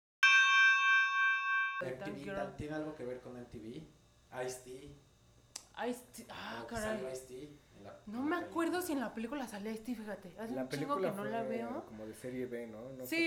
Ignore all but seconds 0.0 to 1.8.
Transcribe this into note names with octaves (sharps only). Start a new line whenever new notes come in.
C#6 G6 D7 E7 G7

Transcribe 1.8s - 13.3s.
de Tanky Girl. ¿Tiene algo que ver con MTV? Ice-T. Ice ah, caray. no me acuerdo si en la película sale Ice-T, fíjate. Hace un chingo que no la veo. Como de serie B, ¿no? sí,